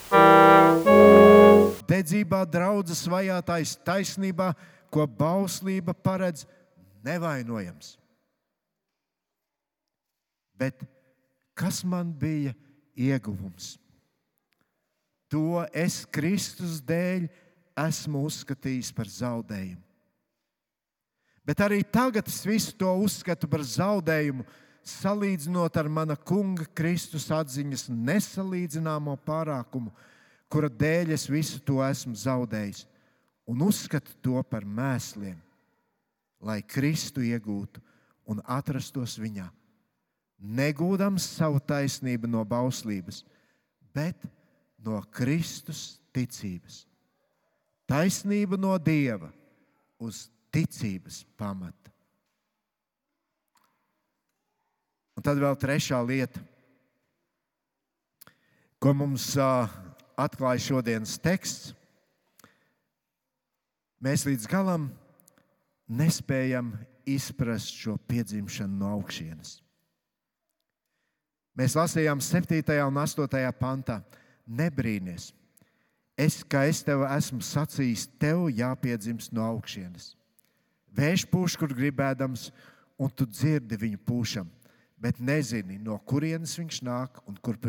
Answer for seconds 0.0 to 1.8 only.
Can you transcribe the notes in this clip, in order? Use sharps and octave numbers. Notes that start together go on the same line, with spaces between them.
E3 G3 A#4
F#2 G#3 C#5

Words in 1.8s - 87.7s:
dedzībā draudzes vajātais taisnībā, ko bauslība paredz nevainojams. Bet kas man bija ieguvums? To es Kristus dēļ esmu uzskatījis par zaudējumu. Bet arī tagad es visu to uzskatu par zaudējumu, salīdzinot ar mana kunga Kristus atziņas nesalīdzināmo pārākumu, kura dēļ es visu to esmu zaudējis, un uzskatu to par mēsliem, lai Kristu iegūtu un atrastos viņā, negūdams savu taisnību no bauslības, bet no Kristus ticības. Taisnība no Dieva uz ticības pamata. Un tad vēl trešā lieta, ko mums uh, atklāja šodienas teksts. Mēs līdz galam nespējam izprast šo piedzimšanu no augšas. Mēs lasījām 7. un 8. pantā. Nebrīnies, es, kā es tev esmu sacījis, tev jāpiedzimst no augšas. Vējš pūš, kur gribēdams, un tu dzirdi viņu pūšam, bet nezini, no kurienes viņš nāk un kurp